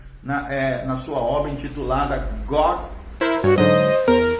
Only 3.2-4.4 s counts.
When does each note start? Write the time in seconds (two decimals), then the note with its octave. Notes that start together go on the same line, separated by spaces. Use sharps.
3.21 E4 A#4 C5
3.43 G2 F#4 C#5
3.58 G#2 D3 F#3 C5 D#5
4.08 E2 A#4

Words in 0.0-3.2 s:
na, é, na sua obra intitulada Gog